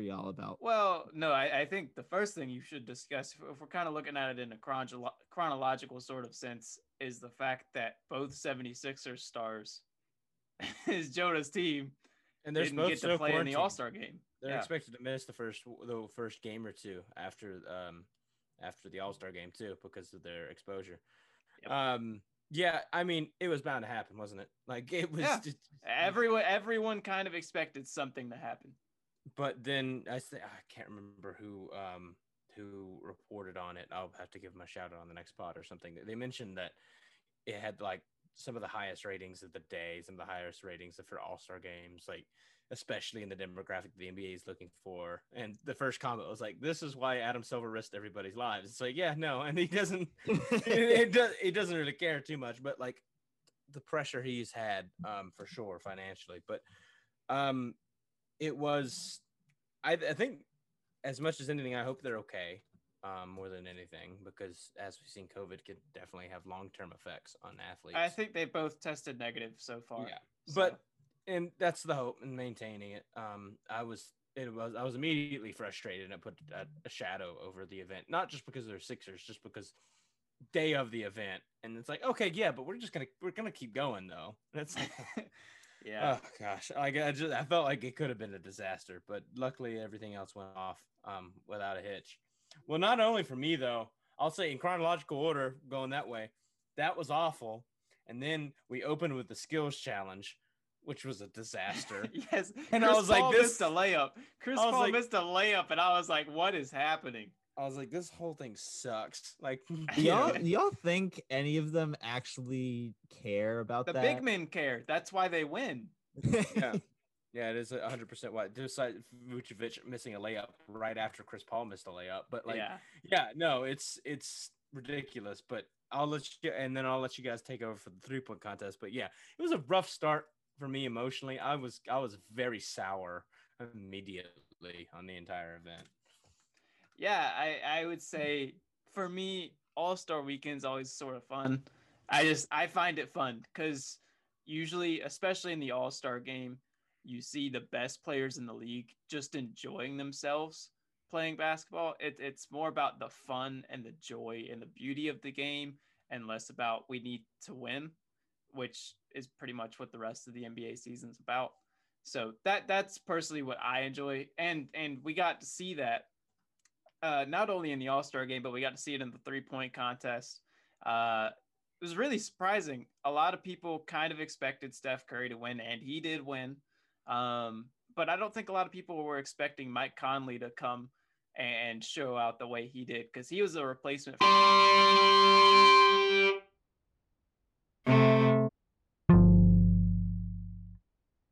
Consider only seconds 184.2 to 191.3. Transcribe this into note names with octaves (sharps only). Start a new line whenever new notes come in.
G4 D5 C6
C3 A3
G1 F3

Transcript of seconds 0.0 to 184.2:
y'all about. Well, no, I, I think the first thing you should discuss, if, if we're kind of looking at it in a chronolo- chronological sort of sense, is the fact that both 76ers stars is Jonah's team and they're didn't get to play in the. All Star game. They're Yeah. expected to miss the first the first game or two after um after the All Star game too because of their exposure. Yep. Um yeah, I mean it was bound to happen, wasn't it? Like it was Yeah. just Everyone, everyone kind of expected something to happen. but then I say I can't remember who um who reported on it. I'll have to give him a shout out on the next pod or something. They mentioned that it had like some of the highest ratings of the day, some of the highest ratings for All Star games, like especially in the demographic the NBA is looking for. And the first comment was like, "This is why Adam Silver risked everybody's lives." It's like, yeah, no, and he doesn't. it, it does. He doesn't really care too much, but like the pressure he's had, um, for sure financially, but um, it was. I, I think as much as anything, I hope they're okay um, more than anything, because as we've seen, COVID could definitely have long term effects on athletes. I think they both tested negative so far. Yeah, so. but and that's the hope in maintaining it. Um, I was it was I was immediately frustrated and it put a, a, shadow over the event, not just because they're Sixers, just because day of the event, and it's like okay, yeah, but we're just gonna we're gonna keep going though. That's like. yeah. Oh gosh, like I just I felt like it could have been a disaster, but luckily everything else went off um, without a hitch. Well, not only for me though, I'll say in chronological order, going that way, that was awful. And then we opened with the skills challenge, which was a disaster. yes, and Chris I was Paul like, this missed a layup. Chris I Paul like- missed a layup, and I was like, "What is happening?" I was like, this whole thing sucks. Like, Do you y'all, do y'all think any of them actually care about The that? big men care. That's why they win. yeah. Yeah, it is 100% why. Besides Vucevic missing a layup right after Chris Paul missed a layup. But, like, yeah, yeah, no, it's it's ridiculous. But I'll let you, and then I'll let you guys take over for the three point contest. But yeah, it was a rough start for me emotionally. I was I was very sour immediately on the entire event. yeah. I I would say for me, All Star Weekend's always sort of fun. I just I find it fun because usually, especially in the All Star game, you see the best players in the league just enjoying themselves playing basketball. It, it's more about the fun and the joy and the beauty of the game, and less about we need to win, which is pretty much what the rest of the NBA season's about. So that that's personally what I enjoy, and and we got to see that uh, not only in the All Star game, but we got to see it in the three point contest. Uh, it was really surprising. A lot of people kind of expected Steph Curry to win, and he did win. Um, but I don't think a lot of people were expecting Mike Conley to come and show out the way he did because he was a replacement